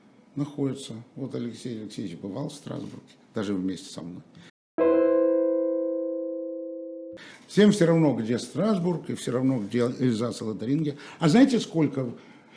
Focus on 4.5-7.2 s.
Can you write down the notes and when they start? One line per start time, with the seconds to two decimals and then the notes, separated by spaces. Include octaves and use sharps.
4.78 E4 B4 C5